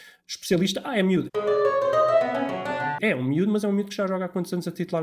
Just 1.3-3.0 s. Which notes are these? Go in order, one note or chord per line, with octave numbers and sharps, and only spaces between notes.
G#3
D5
C#5
C5
D#5
E5
B3
C#4
F#3
D4
D3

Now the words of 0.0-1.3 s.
Especialista, ah, é miúdo.